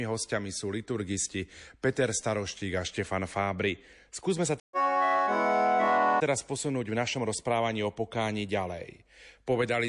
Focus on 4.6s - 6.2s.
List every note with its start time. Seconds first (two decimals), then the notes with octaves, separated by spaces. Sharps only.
4.74 C#4 F#4 C#5
5.00 E5
5.27 G#3 B3 E4 F#5
5.79 G#3 B3 D4 F#4 E5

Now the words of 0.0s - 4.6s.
hostiami sú liturgisti Peter Staroštík a Štefan Fábry. Skúsme sa